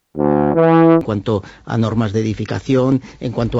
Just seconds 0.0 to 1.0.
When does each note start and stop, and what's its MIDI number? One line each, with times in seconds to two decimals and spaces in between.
0.17 0.52 38
0.54 0.94 52